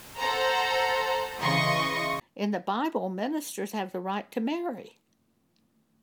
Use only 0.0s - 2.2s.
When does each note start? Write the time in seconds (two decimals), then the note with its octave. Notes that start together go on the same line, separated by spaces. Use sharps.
0.18 A4 C5 F#5 A#5
1.39 C#3 E3 D#5 C6 C#6 D#6